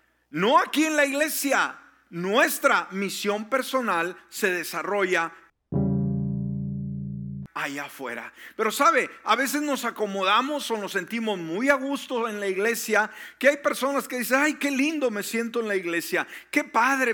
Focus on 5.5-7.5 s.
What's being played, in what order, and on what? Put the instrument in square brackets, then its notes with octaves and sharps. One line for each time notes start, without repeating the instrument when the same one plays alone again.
[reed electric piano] E2 C#3 G3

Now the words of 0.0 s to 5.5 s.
no aquí en la iglesia, nuestra misión personal se desarrolla